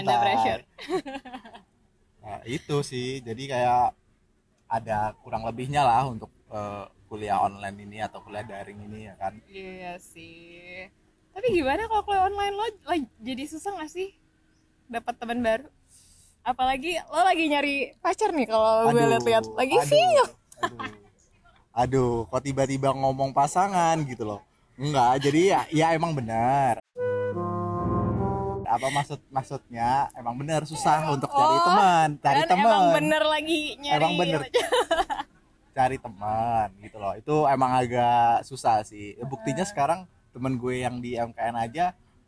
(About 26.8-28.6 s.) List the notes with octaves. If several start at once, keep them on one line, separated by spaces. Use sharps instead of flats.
G#2 B4
F3
B1 E2 G#2
G3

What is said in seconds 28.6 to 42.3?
Apa maksud maksudnya? Emang benar susah untuk cari Oh, teman, cari teman. emang bener lagi nyari. Emang bener. cari teman gitu loh itu emang agak susah sih buktinya sekarang temen gue yang di MKN aja